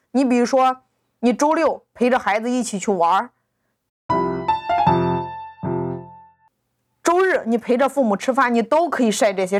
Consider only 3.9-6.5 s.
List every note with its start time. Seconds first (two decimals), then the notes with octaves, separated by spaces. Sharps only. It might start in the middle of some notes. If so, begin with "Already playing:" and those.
4.09 C2 C3 F3 B5
4.48 A5
4.69 F5
4.78 G#5
4.87 F2 C3 F3 A5
5.63 F2 C3 F3